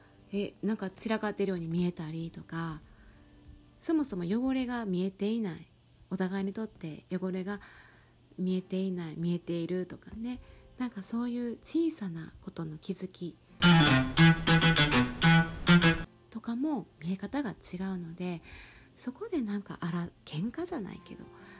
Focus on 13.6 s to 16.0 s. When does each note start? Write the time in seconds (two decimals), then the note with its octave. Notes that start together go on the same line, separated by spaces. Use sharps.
13.64 F3
13.71 E3
13.80 D3
13.87 C3
14.18 E3
14.48 E3
14.63 E3
14.78 D3
14.93 B2
15.23 E3
15.68 F3
15.83 E3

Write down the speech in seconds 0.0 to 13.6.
えなんか散らかってるように見えたりとかそもそも汚れが見えていない。お互いにとって汚れが見えていない見えているとかね。なんかそういう小さなことの気づき